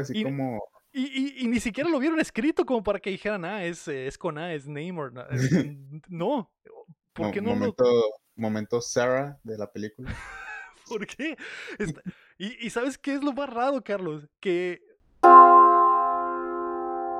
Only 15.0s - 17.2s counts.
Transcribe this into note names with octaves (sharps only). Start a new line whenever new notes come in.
C4 F4 G#4 F5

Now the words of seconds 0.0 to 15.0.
así como... Y, ni siquiera lo vieron escrito como para que dijeran, ah, es, es con A, es Namor. No. ¿Por qué no, momento, Momento Sarah de la película. ¿Por qué? Y, ¿sabes qué es lo más raro, Carlos? Que